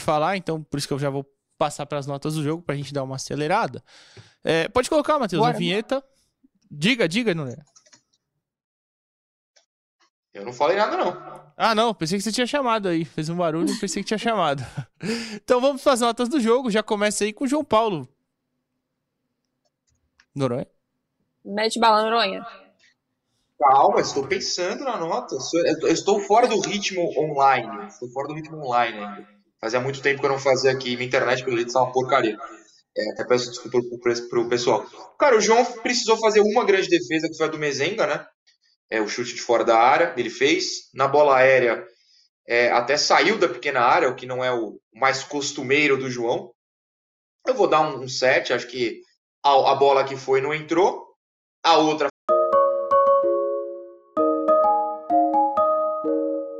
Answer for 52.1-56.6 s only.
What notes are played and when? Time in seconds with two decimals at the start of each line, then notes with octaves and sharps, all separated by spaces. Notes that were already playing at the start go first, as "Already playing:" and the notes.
52.29 F4 A#4 C#5 D#5 D#6
52.53 C#5 C#6
52.91 C#5 C#6
53.07 C#5 C#6
53.23 F4 G#4 C#5
54.17 D#4 A#4 C#5 D#5 D#6
54.48 D#5 D#6
54.64 G#5
55.10 D#4 C#5 F5
55.34 G#5
55.57 D#5 D#6
56.04 D#4 A#4 C#5